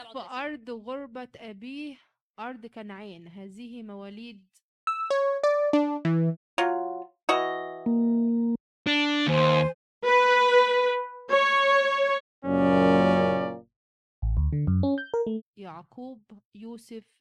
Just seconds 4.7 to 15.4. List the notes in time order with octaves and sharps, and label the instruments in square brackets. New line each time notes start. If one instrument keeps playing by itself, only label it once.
[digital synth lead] E6
C#5
D5
D4
E3
[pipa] F#3 F4
E3 F#4 D#5
[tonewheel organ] A#3
[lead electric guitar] D4
[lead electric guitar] D#2 [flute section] C5 G#5
[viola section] B4
C#5
[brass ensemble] F#1 F#2 A#2 C#4 D5
[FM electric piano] A1
D2
D3
F#2
C#4
G6
A#4
A3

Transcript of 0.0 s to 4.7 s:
37. أرض غربة أبيه أرض كنعان. هذه مواليد